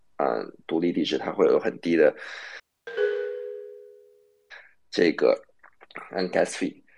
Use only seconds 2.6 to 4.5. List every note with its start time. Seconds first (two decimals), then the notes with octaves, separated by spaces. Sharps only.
2.87 A#4
2.97 G#4 B4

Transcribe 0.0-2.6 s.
嗯独立地址，它会有很低的